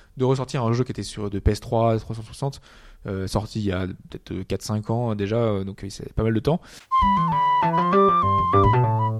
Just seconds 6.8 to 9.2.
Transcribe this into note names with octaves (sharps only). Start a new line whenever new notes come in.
C6
G3 B5
E3 C6
A5
D3 B5
E3 A5
B5
F3 C6
G3 D6
F3
G2 C6
F2
G2 D6
A2 B5
B2 A5
A2
B5